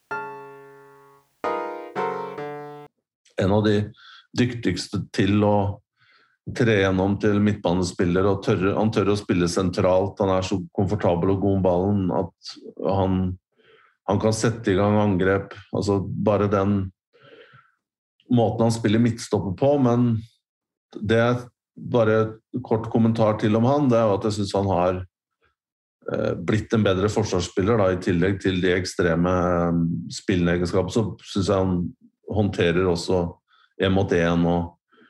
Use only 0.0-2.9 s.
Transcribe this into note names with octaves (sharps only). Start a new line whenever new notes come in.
C#3 A5 F6
D#4 F4 G#4 A#4 B4 D#5
C#3 F#3 F#4 A4 A#4 C5
D3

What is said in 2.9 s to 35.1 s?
en av de dyktigste til å tre gjennom til midtbanespiller. og tørre, Han tør å spille sentralt. Han er så komfortabel og god med ballen at han, han kan sette i gang angrep. Altså bare den måten han spiller midtstopper på, men det er bare kort kommentar til om han, det er at jeg syns han har eh, blitt en bedre forsvarsspiller, da, i tillegg til de ekstreme eh, spillende egenskapene. Så syns jeg han håndterer også én mot én og